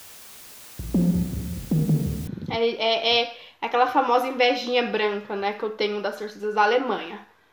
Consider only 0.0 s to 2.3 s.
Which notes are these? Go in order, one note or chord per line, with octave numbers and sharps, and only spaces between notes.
A1
F3
C#2
C#2
F1
D#3
D3
C#2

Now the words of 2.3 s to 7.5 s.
é, é, é, aquela famosa invejinha branca, né, que eu tenho das torcidas da Alemanha.